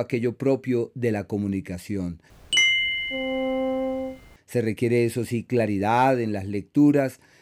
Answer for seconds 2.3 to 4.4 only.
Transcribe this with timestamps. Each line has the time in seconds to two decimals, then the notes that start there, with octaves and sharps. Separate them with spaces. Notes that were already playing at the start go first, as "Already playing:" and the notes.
2.53 C7 F#7
3.12 C4